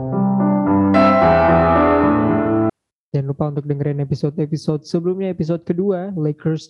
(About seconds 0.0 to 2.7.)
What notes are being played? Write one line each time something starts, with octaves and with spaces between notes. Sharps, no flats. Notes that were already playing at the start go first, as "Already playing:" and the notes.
Already playing: C3
G3
D4
G2
C4 E5
E2
E2
D4
A2
A2